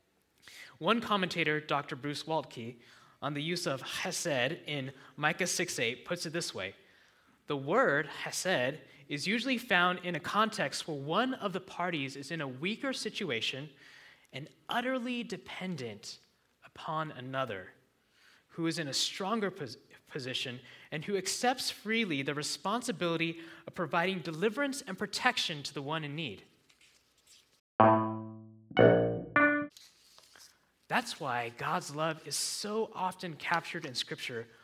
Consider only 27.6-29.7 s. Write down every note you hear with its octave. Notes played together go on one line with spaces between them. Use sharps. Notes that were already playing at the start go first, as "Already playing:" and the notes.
A2
A#1 F#5
D4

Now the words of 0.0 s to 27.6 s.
One commentator, Dr. Bruce Waltke, on the use of hesed in Micah 6 8 puts it this way The word hesed is usually found in a context where one of the parties is in a weaker situation and utterly dependent upon another who is in a stronger pos- position and who accepts freely the responsibility of providing deliverance and protection to the one in need.